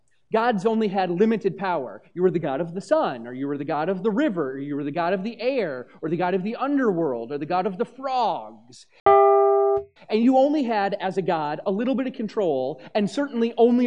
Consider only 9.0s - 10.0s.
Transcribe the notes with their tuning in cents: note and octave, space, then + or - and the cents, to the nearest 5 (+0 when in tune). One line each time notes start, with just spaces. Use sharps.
G4 +30 E5 +0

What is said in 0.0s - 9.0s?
Gods only had limited power. You were the God of the sun, or you were the God of the river, or you were the God of the air, or the God of the underworld, or the God of the frogs.